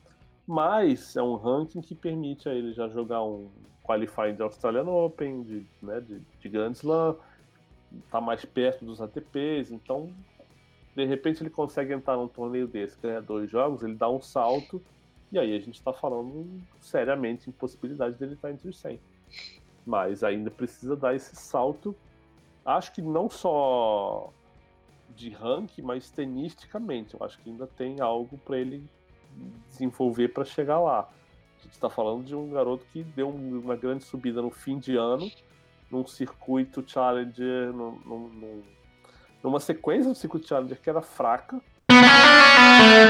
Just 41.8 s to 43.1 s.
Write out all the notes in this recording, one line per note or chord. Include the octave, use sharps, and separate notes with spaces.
B3
B3
C#4
D4
C#4
B3
A3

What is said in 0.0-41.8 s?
Mas é um ranking que permite a ele já jogar um qualifying de Australian Open, de, né, de, de Grand Slam, tá mais perto dos ATPs, então de repente ele consegue entrar num torneio desse, ganhar dois jogos, ele dá um salto, e aí a gente está falando seriamente em possibilidade dele estar entre os 100. Mas ainda precisa dar esse salto, acho que não só de ranking, mas tenisticamente. Eu acho que ainda tem algo para ele desenvolver para chegar lá. A gente está falando de um garoto que deu um- uma grande subida no fim de ano, num circuito Challenger, num, num- num- numa sequência do circuito Challenger que era fraca,